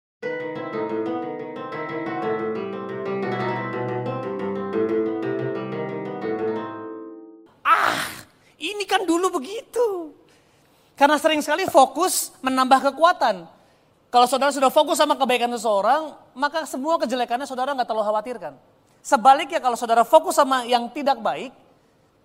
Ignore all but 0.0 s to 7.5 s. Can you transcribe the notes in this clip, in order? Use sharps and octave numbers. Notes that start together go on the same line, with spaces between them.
D#3 B4
D#3
C4 E4
A2 D#4
A2
B3
D#3
D#3
C4
D#3 E4
D#3 E4
C4 F#4
A2 E4
A2
G3
C4
C3
G3
B2 F#4
E4
B2 D#4
E4
C4
B2
B2
C4
G2
G2
C4
A2
A2
B3
C3
C3
G3
D#3
D#3
B3
A2 F#4
A2
D#4
C4